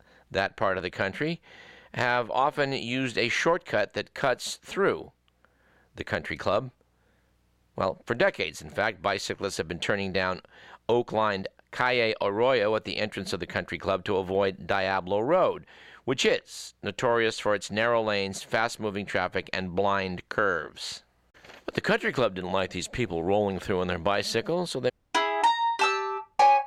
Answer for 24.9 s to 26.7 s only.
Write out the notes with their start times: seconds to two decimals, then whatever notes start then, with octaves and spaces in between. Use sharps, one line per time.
25.15 E4 G#4
25.44 A#5
25.79 G4 A5 E6
26.39 G4 C#5 G#5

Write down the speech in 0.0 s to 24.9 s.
that part of the country have often used a shortcut that cuts through the country club. Well, for decades, in fact, bicyclists have been turning down oak lined Calle Arroyo at the entrance of the country club to avoid Diablo Road, which is notorious for its narrow lanes, fast moving traffic, and blind curves. But the country club didn't like these people rolling through on their bicycles, so they